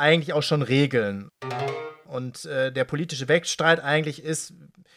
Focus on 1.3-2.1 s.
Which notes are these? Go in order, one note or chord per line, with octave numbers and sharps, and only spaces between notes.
C3
B2
C#3
D#3